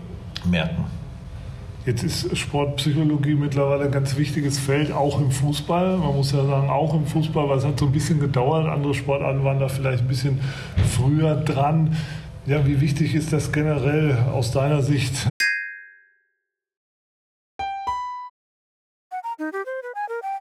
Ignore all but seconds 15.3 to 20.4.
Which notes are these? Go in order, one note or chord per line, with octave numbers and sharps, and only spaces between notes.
G6 G#6 A#6 C7 D#7
G5
B5
F#5
A#5
D#4
G4
C5
B4
G#5
A#4
G5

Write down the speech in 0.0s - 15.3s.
merken. Jetzt ist Sportpsychologie mittlerweile ein ganz wichtiges Feld, auch im Fußball. Man muss ja sagen, auch im Fußball, weil es hat so ein bisschen gedauert. Andere Sportarten waren da vielleicht ein bisschen früher dran. Ja, wie wichtig ist das generell aus deiner Sicht?